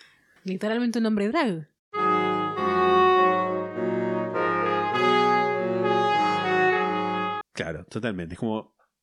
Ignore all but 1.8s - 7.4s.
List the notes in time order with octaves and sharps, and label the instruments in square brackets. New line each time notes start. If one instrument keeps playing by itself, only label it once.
[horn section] G#2 D#3 F#3 G#4
F#2 F3 G#3 F#4
G#2 F#3
D#4
A#2 F#3
G#2 F3 G#3 A#4
G#4
B2 F#3 G#4
A#2 F#3
G#4
G#2 D#3 F#3
F#4
G#2 F#3 G#4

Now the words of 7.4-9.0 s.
Claro, totalmente. Es como